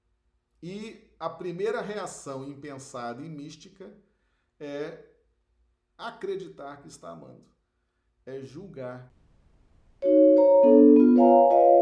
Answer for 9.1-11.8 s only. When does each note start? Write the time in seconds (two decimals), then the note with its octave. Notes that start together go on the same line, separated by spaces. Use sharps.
10.02 D#4 F#4 C#5
10.37 C5 C#5 A#5
10.63 B3 D4 A4
10.96 B3 F4
11.16 B4 C#5 F5 G#5 A#5
11.50 F4 B4 C#5 D#5 F5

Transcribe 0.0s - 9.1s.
e a primeira reação impensada e mística é acreditar que está amando, é julgar